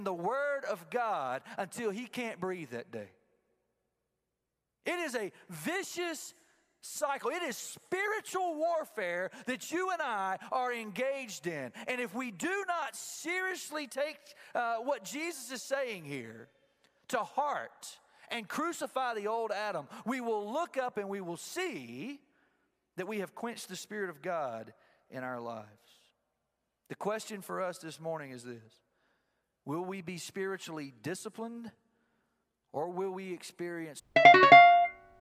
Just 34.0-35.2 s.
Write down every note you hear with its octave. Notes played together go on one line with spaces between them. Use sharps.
E5
F5
F#4
C#5
F5